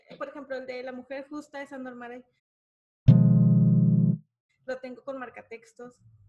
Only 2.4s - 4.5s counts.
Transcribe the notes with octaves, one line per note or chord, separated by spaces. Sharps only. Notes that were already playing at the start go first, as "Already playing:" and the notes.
B2 D#3 F3 G#3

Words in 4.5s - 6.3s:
lo tengo con marcatextos.